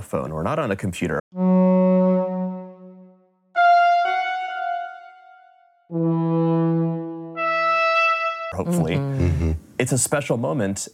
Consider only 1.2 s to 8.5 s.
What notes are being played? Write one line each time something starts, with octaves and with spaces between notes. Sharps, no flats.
F#3
F5
F#5
F5
E3
E5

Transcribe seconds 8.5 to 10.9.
hopefully. It's a special moment.